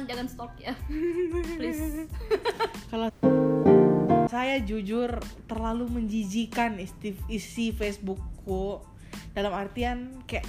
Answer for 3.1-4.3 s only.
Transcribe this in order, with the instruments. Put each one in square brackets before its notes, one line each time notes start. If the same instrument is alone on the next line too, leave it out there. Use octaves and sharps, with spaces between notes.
[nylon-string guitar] D#3 A3 C4
D3 F3 A#3 D#4 G4
C3 D#3 A#3 F4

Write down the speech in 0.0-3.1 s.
jangan stalk ya. Please. Kalau